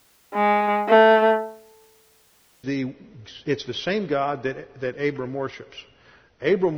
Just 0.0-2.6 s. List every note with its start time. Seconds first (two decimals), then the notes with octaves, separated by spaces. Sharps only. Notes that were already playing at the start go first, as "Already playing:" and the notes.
0.34 G#3
0.88 A3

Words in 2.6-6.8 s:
the, it's the same God that, that Abram worships. Abram